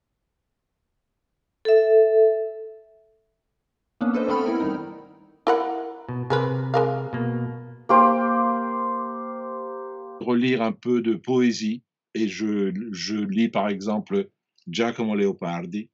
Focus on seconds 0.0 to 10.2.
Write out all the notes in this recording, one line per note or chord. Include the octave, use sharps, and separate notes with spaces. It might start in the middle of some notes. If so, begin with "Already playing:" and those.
A4 E5
A#3 B3 C#4 D4
D4 A4 B4 C5 D#5
A3 B3 C4 A4 B5 F6
E4 A#4
D#3 G3 D#4
E4 A#4 F#5
B2
C3 G#4 A#4 B4
G#3 A#4 F5
B2 A#3
A#3 G4 C5